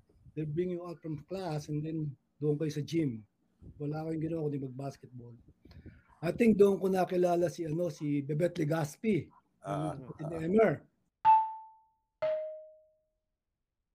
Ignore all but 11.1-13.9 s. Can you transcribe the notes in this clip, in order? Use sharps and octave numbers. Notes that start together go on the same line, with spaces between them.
A5
D#5